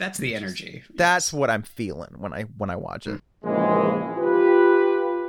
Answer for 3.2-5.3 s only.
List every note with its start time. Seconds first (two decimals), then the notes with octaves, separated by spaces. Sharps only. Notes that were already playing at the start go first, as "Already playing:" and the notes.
3.44 A#1 D#2 C#3 E3 G#3
4.16 F4 G4 B4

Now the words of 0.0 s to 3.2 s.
That's the energy. That's what I'm feeling when I when I watch it.